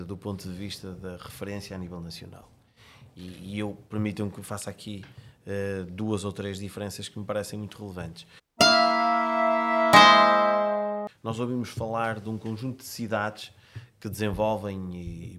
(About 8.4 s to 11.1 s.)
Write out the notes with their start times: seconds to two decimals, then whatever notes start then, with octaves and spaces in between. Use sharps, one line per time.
8.61 A#3 E4 E5 F5
9.93 G#3 C5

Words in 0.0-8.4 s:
do ponto de vista da referência a nível nacional. E, eu permitam que faça aqui uh, duas ou três diferenças que me parecem muito relevantes.